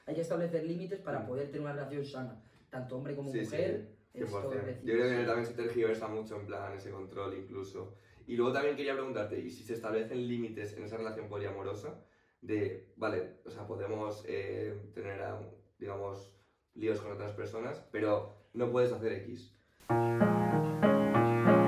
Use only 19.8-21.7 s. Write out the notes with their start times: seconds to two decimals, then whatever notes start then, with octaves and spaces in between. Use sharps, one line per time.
19.90 A#2
20.20 F3 G#3
20.51 D#3
20.83 G#3 C#4
21.14 A#2
21.45 F3 G#3 C#4